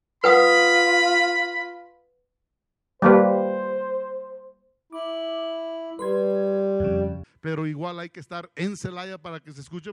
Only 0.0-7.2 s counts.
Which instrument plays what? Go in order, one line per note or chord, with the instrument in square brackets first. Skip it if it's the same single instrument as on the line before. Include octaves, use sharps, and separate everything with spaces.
[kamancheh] F4 [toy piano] B4 F#5 D#6 [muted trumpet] B5
[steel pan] G3 A#3 B4 [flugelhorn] C5
[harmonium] E4 [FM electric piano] D6
[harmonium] G3 [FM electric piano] B4 C6 G#6
[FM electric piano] F2 C#3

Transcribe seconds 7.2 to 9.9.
pero igual hay que estar en Celaya para que se escuche